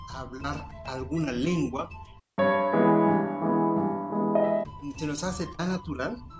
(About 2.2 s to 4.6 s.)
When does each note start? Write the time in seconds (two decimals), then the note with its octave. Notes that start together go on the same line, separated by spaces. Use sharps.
2.38 G2 C#5
2.73 E3 G#3 B3
3.06 G2
3.42 E3 G#3 B3
3.76 G2
4.10 E3 G#3 B3
4.35 D#5
4.44 E5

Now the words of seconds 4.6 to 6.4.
se nos hace tan natural,